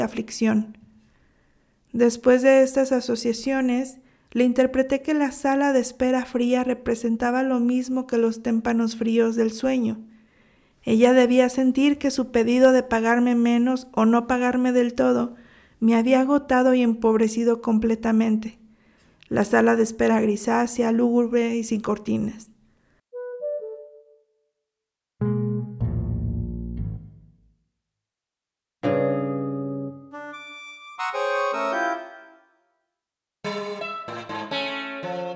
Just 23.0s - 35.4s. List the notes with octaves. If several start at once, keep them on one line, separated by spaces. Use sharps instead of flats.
B4
D5
A4
B2 G#3 A#3
A#1 D#2 A2
G#1
G2 C#3 G#4
D4
D6
F#5 A#5 C6 C#6 D#6 E6
G#4 C5 C#5 G5 C#6 D#6
A3 C#4 A#4 C#6 D#6 E6
E4 F4 G4 G6
G3
E5
A2
G#2
A3 C#4
F3